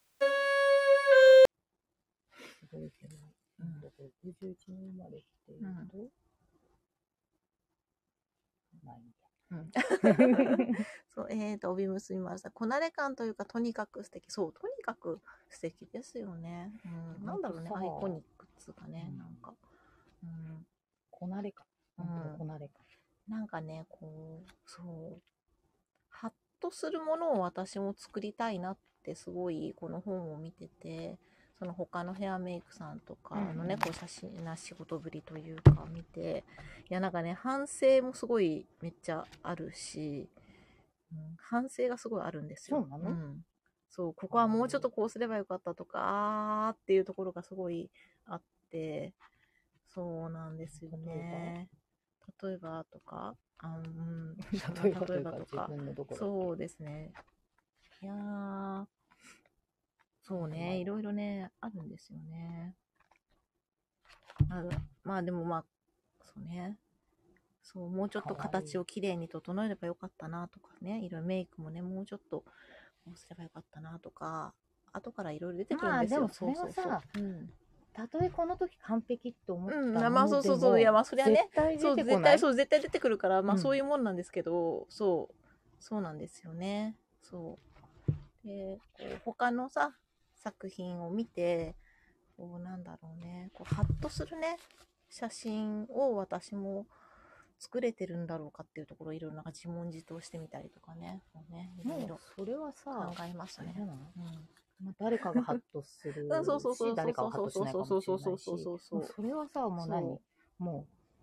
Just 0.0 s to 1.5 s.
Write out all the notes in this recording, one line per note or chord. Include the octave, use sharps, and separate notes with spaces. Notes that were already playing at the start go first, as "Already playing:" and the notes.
C#5
C5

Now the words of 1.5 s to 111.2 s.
すごいけど。うんだって61年生まれっていうと、まあいいや。うんそう、えーと、帯結びました。こなれ感というか、とにかく素敵。そう、とにかく素敵ですよね。うん、なんだろうね、アイコニックっつうかね、うんなんか。うん。こなれか。うんこなれか。なんかね、こう、そう、ハッとするものを私も作りたいなってすごいこの本を見てて、その他のヘアメイクさんとかのね、うんこう写真な仕事ぶりというか見て、いやなんかね、反省もすごいめっちゃあるし、うん反省がすごいあるんですよ。そうなの？ん。そう、ここはもうちょっとこうすればよかったとか、あーっていうところがすごいあって、そうなんですよね。例えばとか、あうん、例えばとかそうですね。いやー、そうね、いろいろね、あるんですよね。あるまあでもまあ、そうね。そう、もうちょっと形をきれいに整えればよかったなとかね、いろいろメイクもね、もうちょっとこうすればよかったなとか、後からいろいろ出てくるんですよ。まあでもそれはさうん。たとえこの時完璧って思ったうん、まあそうそうそう。いや、まあそれはね絶、対そう、絶対、そう、絶対出てくるから、まあうんそういうもんなんですけど、そう、そうなんですよね。そう。で、こう他のさ、作品を見て、こうなんだろうね、こうハッとするね、写真を私も作れてるんだろうかっていうところ、いろいろなんか自問自答してみたりとかね、こうね、いろいろそれはさ考えますね。まあ、誰かがハッとする うんそうそうそうそうし誰かがハッとしないかもしれないしそうそうそうそうそうもうそれはさもう何そもう